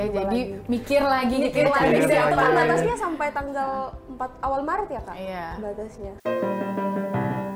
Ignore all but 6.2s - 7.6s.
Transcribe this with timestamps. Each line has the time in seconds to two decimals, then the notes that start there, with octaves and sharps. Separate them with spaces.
6.25 A#2 C5 D#5
6.42 G3
6.61 G3
6.77 G3
6.96 G3
7.14 C2
7.30 G3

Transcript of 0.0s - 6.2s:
ubah Jadi lagi. mikir lagi, mikir lagi. Kan batasnya sampai tanggal 4 awal Maret ya kak? Iya. Batasnya.